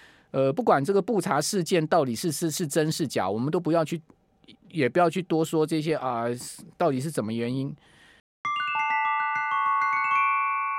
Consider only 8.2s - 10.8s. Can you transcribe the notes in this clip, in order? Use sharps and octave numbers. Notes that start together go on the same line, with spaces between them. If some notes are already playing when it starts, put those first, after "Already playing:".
D6 C7
F#6 F7
E7
A5 C7
A5 B6
D6
F#6
F#6 C7
C#6
C#6
F#6 C7
F#6 C#7
E7
C#6 D7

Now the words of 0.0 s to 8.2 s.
呃，不管这个布查事件到底是是是真是假，我们都不要去，也不要去多说这些啊，到底是怎么原因。